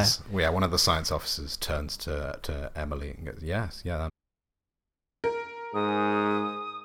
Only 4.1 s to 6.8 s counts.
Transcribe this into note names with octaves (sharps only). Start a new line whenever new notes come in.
A#4
G#2 G#4 D#6